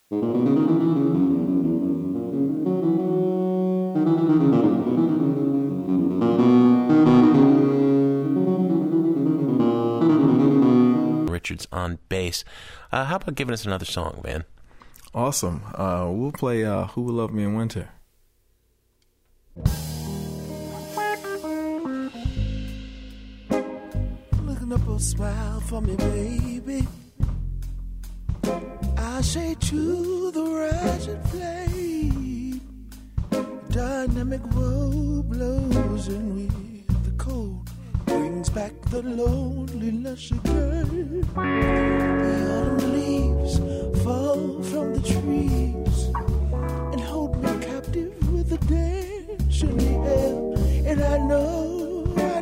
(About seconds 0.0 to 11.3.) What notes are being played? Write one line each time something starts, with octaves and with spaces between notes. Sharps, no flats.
G#2
A#2
B2
C#3
D#3
E3
E3
C#3
F#2
E2
F#2
E2
F#2
A#2
C#3
D#3
F#3
E3
F#3
D#3
E3
E3
D#3
C#3
A#2
G#2
F#2
B2
E3
D#3
C#3
C#3
C#3
F#2
F#2
E2
F#2
A#2
B2
D#3
B2
D#3
C#3
C#3
D#3
F#3
F#3
F#3
E3
D#3
E3
E3
C#3
D#3
C#3
B2
A#2
E3
D#3
C#3
B2
C#3
C#3
B2
D#3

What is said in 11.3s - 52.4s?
Richards on bass. Uh, how about giving us another song, Van? Awesome. Uh, we'll play uh, "Who Will Love Me in Winter." Looking up a smile for me, baby. I say to the rising flame, dynamic woe blows in with the cold, brings back the loneliness again. The autumn leaves fall from the trees and hold me captive with the dance in the air. And I know, I